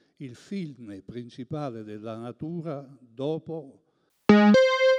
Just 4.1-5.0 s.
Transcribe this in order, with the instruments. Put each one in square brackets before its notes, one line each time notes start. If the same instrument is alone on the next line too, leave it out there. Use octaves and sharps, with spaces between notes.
[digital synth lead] G#3
C5